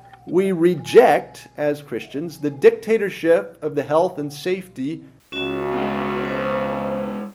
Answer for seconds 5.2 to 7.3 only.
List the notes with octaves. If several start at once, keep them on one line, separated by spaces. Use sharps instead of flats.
C#2 C#4 F#4
B2 G#3
C5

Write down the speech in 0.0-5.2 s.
we reject, as Christians, the dictatorship of the health and safety